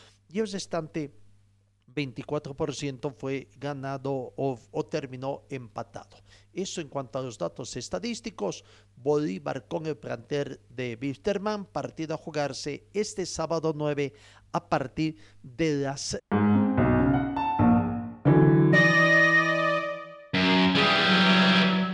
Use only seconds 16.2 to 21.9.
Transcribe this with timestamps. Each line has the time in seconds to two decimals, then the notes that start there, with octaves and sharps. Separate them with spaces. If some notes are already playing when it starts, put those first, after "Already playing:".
16.32 G#2
16.55 C4
16.78 B1
16.99 C#3
17.14 F#5
17.36 A5
17.59 A#1
18.25 D3 E3 F#3
18.73 E3 D5 D#5 A#6
20.34 F#2
20.75 E3 G3 G#4
21.05 F#3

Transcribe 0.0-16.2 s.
Y el restante 24% fue ganado o, terminó empatado. Eso en cuanto a los datos estadísticos. Bolívar con el plantel de Wisterman, partido a jugarse este sábado 9 a partir de las...